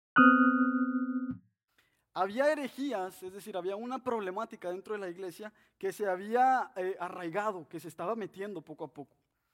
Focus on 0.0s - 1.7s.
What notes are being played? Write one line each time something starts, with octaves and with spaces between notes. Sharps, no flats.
B3 C4 D#6 F6 F#6